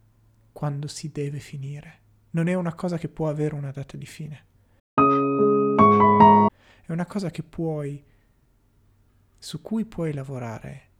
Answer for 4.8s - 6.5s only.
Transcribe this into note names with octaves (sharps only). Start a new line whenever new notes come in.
C#3 D#6
G#3
G#2 C#6
B5
G#2 A#5